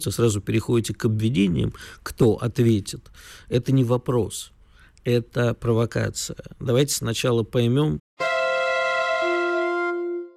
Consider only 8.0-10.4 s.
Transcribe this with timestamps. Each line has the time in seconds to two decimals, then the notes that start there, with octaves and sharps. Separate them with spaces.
8.20 C5 E5 F5 C6
9.22 F4